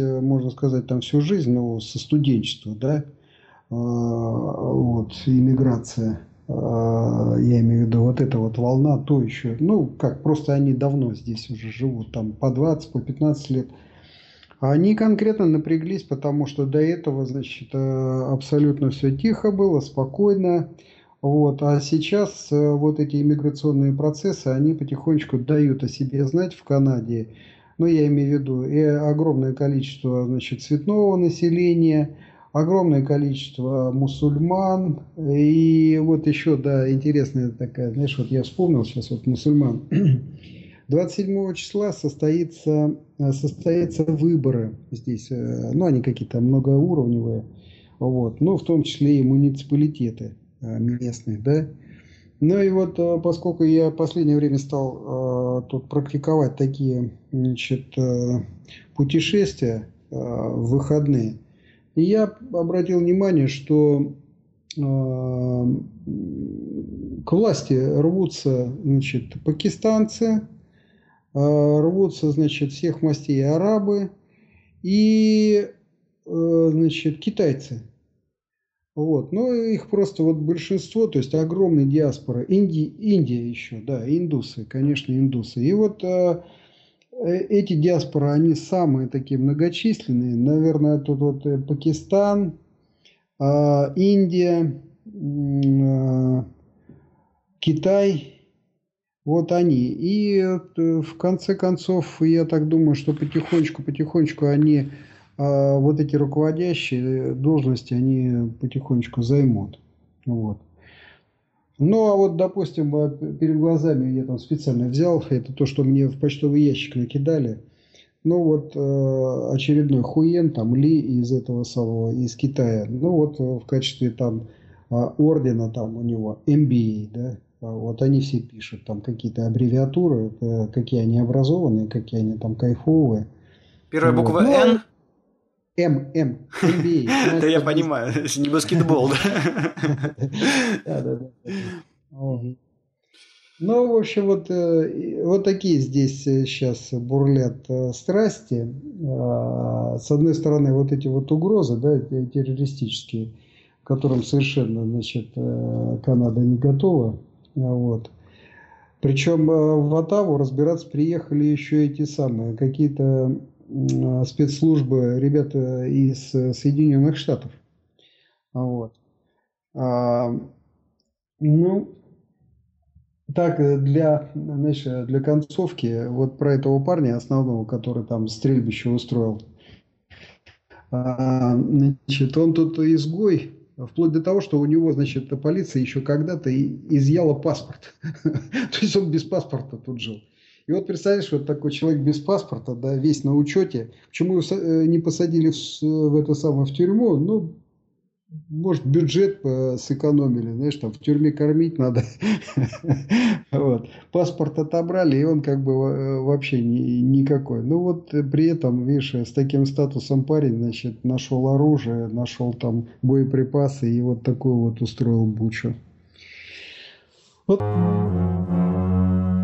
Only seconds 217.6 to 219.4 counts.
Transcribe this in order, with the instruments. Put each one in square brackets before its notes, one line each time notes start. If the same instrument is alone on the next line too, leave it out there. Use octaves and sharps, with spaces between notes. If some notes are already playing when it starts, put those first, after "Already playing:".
Already playing: [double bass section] G#2
[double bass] F3
[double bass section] F#2 [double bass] F3
[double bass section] F#2 [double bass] F3
[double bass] F#3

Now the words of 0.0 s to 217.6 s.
э, можно сказать, там всю жизнь, ну, со студенчества, да, вот, иммиграция, э, я имею в виду вот эта вот волна, то еще, ну, как, просто они давно здесь уже живут, там, по 20, по 15 лет. Они конкретно напряглись, потому что до этого, значит, э, абсолютно все тихо было, спокойно. Вот. А сейчас вот эти иммиграционные процессы, они потихонечку дают о себе знать в Канаде. Ну, я имею в виду и огромное количество, значит, цветного населения– огромное количество мусульман. И вот еще, да, интересная такая, знаешь, вот я вспомнил сейчас вот мусульман. 27 числа состоится, состоятся выборы здесь. Э, ну, они какие-то многоуровневые. Вот. Ну, в том числе и муниципалитеты э, местные, да. Ну и вот, э, поскольку я в последнее время стал тут практиковать такие значит, путешествия в выходные, и я обратил внимание, что э, к власти рвутся значит, пакистанцы, э, рвутся значит, всех мастей арабы и э, значит, китайцы. Вот. Но их просто вот большинство, то есть огромная диаспора. Инди, Индия еще, да, индусы, конечно, индусы. И вот Э, эти диаспоры, они самые такие многочисленные. Наверное, тут вот э, Пакистан, а, Индия, а, Китай, вот они. И э, в конце концов, я так думаю, что потихонечку-потихонечку они, а, вот эти руководящие должности, они потихонечку займут. Вот. Ну, а вот, допустим, перед глазами я там специально взял, это то, что мне в почтовый ящик накидали. Ну, вот э, очередной хуен, там, Ли из этого самого, из Китая. Ну, вот э, в качестве там э, ордена там у него MBA, да. А вот они все пишут там какие-то аббревиатуры, какие они образованные, какие они там кайфовые. Первая буква вот. ну, Н? М, М, NBA. Да я понимаю, не баскетбол, да? Да, да, да. Ну, в общем, вот, э, вот такие здесь сейчас бурлят э, страсти. А, с одной стороны, вот эти вот угрозы, да, террористические, к которым совершенно, значит, э, Канада не готова. Вот. Причем в Атаву разбираться приехали еще эти самые, какие-то спецслужбы ребята из Соединенных Штатов. Вот. А, ну, так, для, знаешь, для концовки, вот про этого парня основного, который там стрельбище устроил. А, значит, он тут изгой, вплоть до того, что у него, значит, полиция еще когда-то изъяла паспорт. То есть он без паспорта тут жил. И вот представляешь, вот такой человек без паспорта, да, весь на учете, почему его э, не посадили в, в это самое в тюрьму, ну, может, бюджет сэкономили, знаешь, там в тюрьме кормить надо. Паспорт отобрали, и он как бы э, вообще ни, никакой. Ну вот при этом, видишь, с таким статусом парень, значит, нашел оружие, нашел там боеприпасы и вот такую вот устроил бучу. Вот